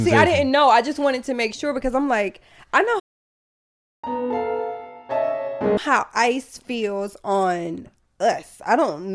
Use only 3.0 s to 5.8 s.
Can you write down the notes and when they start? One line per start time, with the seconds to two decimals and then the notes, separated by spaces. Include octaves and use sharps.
4.04 B3 A#5
4.30 A4 F5
5.09 C#5 D#5 E5 A5
5.61 C2 G#3 A#3 D#5